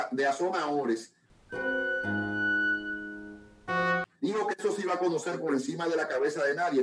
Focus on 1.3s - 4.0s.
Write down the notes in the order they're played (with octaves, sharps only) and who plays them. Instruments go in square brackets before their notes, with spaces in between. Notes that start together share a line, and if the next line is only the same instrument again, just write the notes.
[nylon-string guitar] C4 F#4 B4 [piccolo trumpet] F#6
[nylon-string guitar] G#2 F4 [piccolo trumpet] F#6
[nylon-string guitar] F3 [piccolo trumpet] F#4